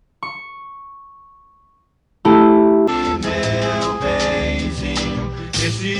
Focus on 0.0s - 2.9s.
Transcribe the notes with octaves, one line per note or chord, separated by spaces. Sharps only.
C#6
A3 E4 G4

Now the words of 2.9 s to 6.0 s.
meu benzinho, esse